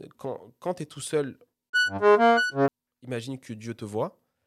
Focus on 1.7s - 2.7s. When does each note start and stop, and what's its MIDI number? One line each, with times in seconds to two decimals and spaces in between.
1.74 1.88 90
1.88 1.97 43
2.01 2.15 56
2.18 2.37 58
2.37 2.49 90
2.54 2.66 49